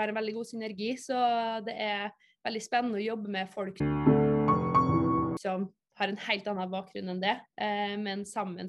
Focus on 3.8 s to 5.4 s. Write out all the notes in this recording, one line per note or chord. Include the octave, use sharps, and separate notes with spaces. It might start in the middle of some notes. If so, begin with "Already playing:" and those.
Already playing: D2
D3 A3
F1 C#6
C#6
E2 E3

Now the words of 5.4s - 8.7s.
som har en helt annen bakgrunn enn det. Eh, men sammen